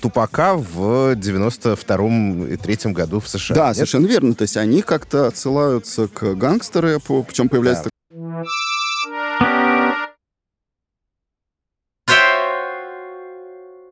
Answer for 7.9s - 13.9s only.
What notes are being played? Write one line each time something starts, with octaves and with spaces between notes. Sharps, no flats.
E3
D6 E6
D4 A#4
B3 C#4 G4
F4 F#4 C5 C#5 E5 G5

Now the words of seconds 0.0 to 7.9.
Тупака в 92-м и 3 году в США. Да, Нет? совершенно верно. То есть они как-то отсылаются к гангстер-рэпу, причем появляется да.